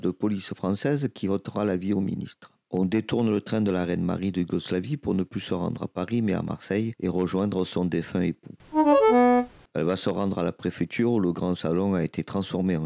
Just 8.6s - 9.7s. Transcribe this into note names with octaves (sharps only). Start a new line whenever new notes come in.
D#4
D4
C#5
A4
B3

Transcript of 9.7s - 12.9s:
Elle va se rendre à la préfecture où le grand salon a été transformé en